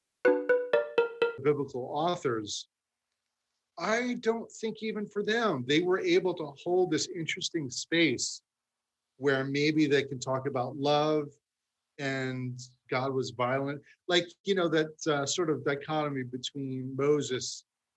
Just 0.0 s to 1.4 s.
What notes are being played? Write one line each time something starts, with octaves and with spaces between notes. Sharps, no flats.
D4 F#4 B4
B4
A#4 D5
A#4
A#4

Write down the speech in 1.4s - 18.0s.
biblical authors, I don't think even for them, they were able to hold this interesting space where maybe they can talk about love and God was violent. Like, you know, that uh, sort of dichotomy between Moses